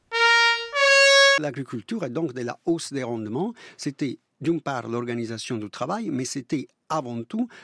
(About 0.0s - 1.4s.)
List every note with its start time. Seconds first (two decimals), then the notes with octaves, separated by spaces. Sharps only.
0.14 A#4
0.75 C#5